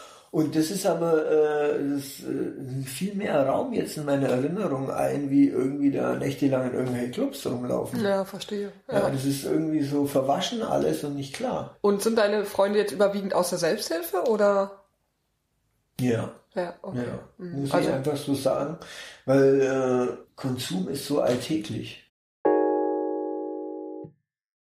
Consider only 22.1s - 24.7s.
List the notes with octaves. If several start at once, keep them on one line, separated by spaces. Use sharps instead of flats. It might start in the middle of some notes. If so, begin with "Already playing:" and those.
D#4 F#4 G#4 A#4 C#5 G#5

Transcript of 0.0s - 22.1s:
Und das ist aber äh, das, äh, viel mehr Raum jetzt in meiner Erinnerung ein, wie irgendwie da nächtelang in irgendwelchen Clubs rumlaufen. Ja, verstehe. Ja. ja, das ist irgendwie so verwaschen alles und nicht klar. Und sind deine Freunde jetzt überwiegend aus der Selbsthilfe oder? Ja. Ja, okay. ja. Mhm. muss also, ich einfach so sagen, weil äh, Konsum ist so alltäglich.